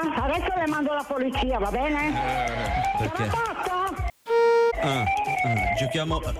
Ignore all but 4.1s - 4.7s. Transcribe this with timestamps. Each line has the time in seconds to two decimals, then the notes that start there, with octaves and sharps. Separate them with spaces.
4.28 A#4